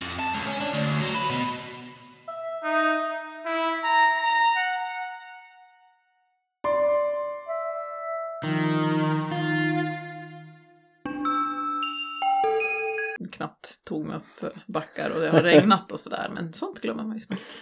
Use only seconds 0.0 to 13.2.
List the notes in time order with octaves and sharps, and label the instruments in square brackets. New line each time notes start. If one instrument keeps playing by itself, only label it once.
[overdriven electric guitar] F2
A5
C#2
C#4
D4
D2
F#3
B4
B2
[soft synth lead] E5
[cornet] D#4
[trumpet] E4
A#5
A#5
F#5
[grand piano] D5 C6
[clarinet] E5
[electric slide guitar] D#3 [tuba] F3
[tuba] D#3 [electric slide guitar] F4
[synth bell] D4
E6
F7
G5
A4
D#7
G#6